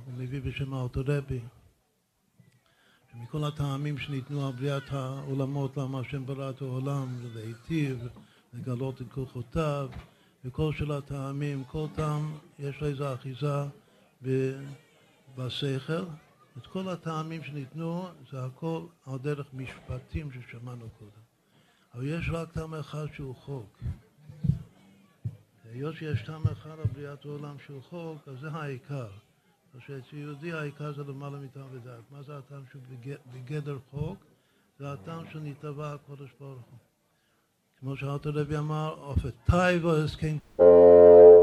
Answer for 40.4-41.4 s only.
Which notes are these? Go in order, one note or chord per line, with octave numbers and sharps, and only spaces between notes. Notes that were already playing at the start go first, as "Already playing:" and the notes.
F2